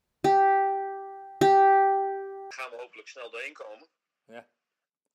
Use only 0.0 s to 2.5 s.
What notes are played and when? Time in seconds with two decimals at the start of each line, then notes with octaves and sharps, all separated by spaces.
0.24 G4
1.41 G4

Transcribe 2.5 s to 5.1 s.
gaan we hopelijk snel doorheen komen. Ja.